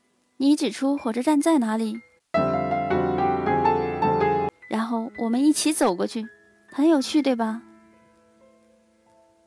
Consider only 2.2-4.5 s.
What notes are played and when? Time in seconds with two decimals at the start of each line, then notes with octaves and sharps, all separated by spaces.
2.34 F2 D3 G3 C4 E5
2.54 F5
2.71 F5
2.90 F2 D3 G3 C4 F#4 F#5
3.18 G4 G5
3.46 F2 D3 G3 C4 G#4 G#5
3.64 A4 A5
4.02 F2 D3 G3 C4 A4 A5
4.20 G#4 G#5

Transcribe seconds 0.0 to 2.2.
你指出火车站在哪里，